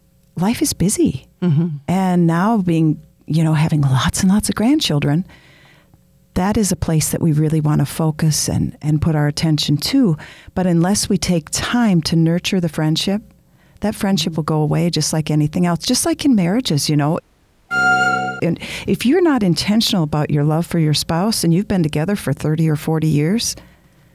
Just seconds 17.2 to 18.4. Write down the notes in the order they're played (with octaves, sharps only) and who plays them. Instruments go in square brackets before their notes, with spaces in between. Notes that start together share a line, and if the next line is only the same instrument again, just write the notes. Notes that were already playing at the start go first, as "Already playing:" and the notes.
[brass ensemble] C2 A2 F#5 [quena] F6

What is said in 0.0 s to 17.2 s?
life is busy. And now being, you know, having lots and lots of grandchildren, that is a place that we really want to focus and, and put our attention to. But unless we take time to nurture the friendship, that friendship will go away just like anything else, just like in marriages, you know.